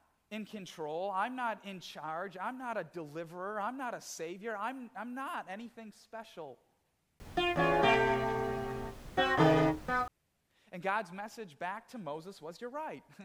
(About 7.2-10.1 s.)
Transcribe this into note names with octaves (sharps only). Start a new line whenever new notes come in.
F4
E2 C#4 F4
B2 A3 G4
C4 F#4
C3 D#3 A4
B3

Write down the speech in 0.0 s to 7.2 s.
in control. I'm not in charge. I'm not a deliverer. I'm not a savior. I'm, I'm not anything special.